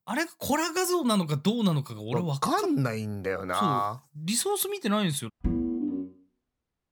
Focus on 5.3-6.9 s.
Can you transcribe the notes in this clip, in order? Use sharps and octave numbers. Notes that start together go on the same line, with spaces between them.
A2 B3
G2
F#2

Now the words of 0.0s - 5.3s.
あれがコラ画像なのかどうなのかが俺わわかんない。んだよな。リソース見てないんですよ。